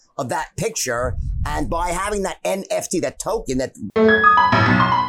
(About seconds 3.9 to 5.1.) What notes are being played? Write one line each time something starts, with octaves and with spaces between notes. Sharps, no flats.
A3
G#6
D#6
B5
A1
B1
C6
B5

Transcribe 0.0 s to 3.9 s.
of that picture. And by having that NFT, that token that